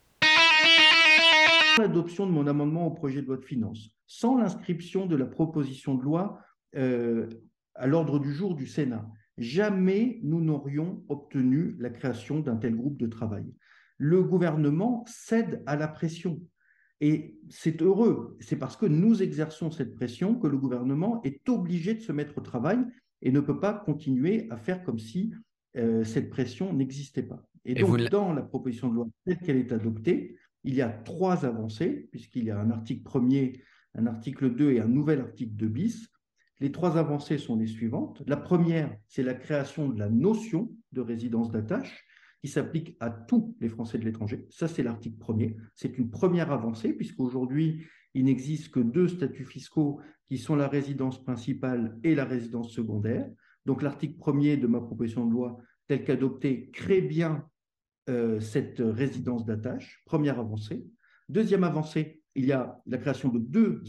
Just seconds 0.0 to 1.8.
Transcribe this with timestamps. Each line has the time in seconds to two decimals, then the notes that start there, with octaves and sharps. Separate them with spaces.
0.23 D#4
0.36 E4
0.51 D#4
0.64 E4
0.78 D#4
0.91 E4
1.05 D#4
1.19 E4
1.33 D#4
1.46 E4
1.60 D#4